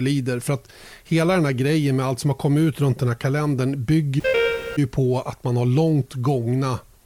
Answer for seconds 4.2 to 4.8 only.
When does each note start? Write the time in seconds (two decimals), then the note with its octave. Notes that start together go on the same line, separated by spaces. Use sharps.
4.25 C5
4.34 A#4